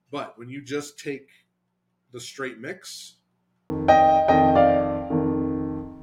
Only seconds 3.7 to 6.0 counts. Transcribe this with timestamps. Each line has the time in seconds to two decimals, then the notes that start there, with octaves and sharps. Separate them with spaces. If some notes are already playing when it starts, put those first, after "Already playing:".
Already playing: F2 D#3
3.88 D#5 G5
4.28 F2 D#3 D#5 G5
4.55 D5 F5
5.10 F2 D#3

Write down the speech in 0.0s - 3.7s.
But when you just take the straight mix,